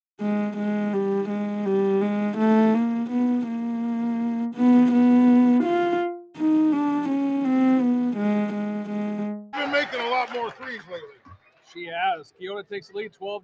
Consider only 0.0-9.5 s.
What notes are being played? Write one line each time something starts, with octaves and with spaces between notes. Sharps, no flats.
G#3
G#3
G3
G#3
G3
G#3
A3
A#3
B3
A#3
B3
B3
F4
D#4
D4
C#4
C4
B3
G#3
G#3
G#3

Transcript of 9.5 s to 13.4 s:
been making a lot more threes lately. She has. Keota takes the lead 12